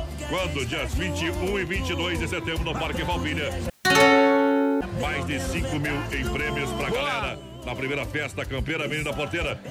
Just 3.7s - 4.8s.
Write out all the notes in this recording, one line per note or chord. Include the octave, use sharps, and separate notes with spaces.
F#4
C#4
A4
C#4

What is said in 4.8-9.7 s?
Mais de 5 mil em prêmios pra Boa. galera. Na primeira festa campeira, menina porteira.